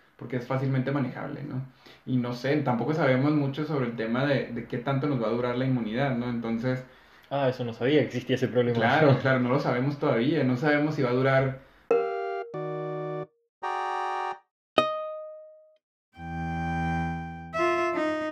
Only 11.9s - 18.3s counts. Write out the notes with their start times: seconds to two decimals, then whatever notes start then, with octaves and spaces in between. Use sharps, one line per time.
11.91 G4 A#4 F5
12.54 D#3 F#4 D5
13.63 F#4 G#4 D5 G5 A#5
14.78 D#5
16.17 E2 G5
17.54 F4 E5
17.94 D#4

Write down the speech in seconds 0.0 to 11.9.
porque es fácilmente manejable, ¿no? Y no sé, tampoco sabemos mucho sobre el tema de, de qué tanto nos va a durar la inmunidad, ¿no? Entonces... Ah, eso no sabía, existía ese problema. Claro, claro, no lo sabemos todavía, no sabemos si va a durar